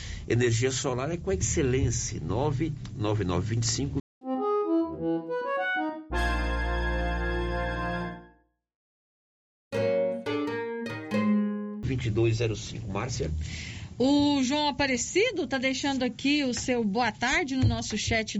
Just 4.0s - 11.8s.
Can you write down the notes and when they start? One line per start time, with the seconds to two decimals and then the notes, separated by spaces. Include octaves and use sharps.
4.24 C4
4.39 G#4
4.65 E4
4.83 D#2
4.95 E3
5.29 B4
5.45 C#5
5.58 F#5
5.78 D#4
6.10 A#1 D#3 F4 C5 A5 G#6
9.73 F#3 A#3 C#4
10.26 D4 G#4 A4
10.47 A#3
10.86 D#3 D#5
11.11 G#3 C5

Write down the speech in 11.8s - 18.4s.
2205. Márcia. O João Aparecido está deixando aqui o seu boa tarde no nosso chat